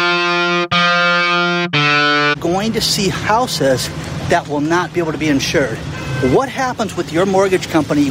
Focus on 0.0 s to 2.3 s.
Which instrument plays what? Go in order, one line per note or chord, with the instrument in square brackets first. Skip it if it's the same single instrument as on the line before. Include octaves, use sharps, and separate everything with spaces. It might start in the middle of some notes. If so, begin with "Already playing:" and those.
Already playing: [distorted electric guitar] F3
F3
D3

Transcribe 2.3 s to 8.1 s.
going to see houses that will not be able to be insured. What happens with your mortgage company